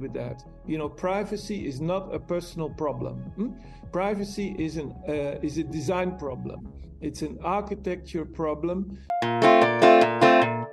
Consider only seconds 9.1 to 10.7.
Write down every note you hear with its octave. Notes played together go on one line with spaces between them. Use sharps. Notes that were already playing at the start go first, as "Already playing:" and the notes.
Already playing: F5
A#2
A3 C4 F4
A#2 D5
A3 C4 F4
A#2
A3 C4 F4
A#2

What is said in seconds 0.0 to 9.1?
with that. You know, privacy is not a personal problem. Hmm? Privacy is an uh, is a design problem. It's an architecture problem.